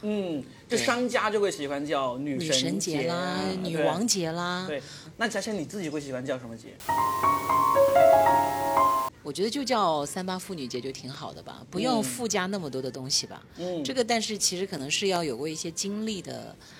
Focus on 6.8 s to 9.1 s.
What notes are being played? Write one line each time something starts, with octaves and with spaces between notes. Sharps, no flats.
A#5
C6
C#6
C6
C#5
C#5
F5
E5
G#5
A#5
C6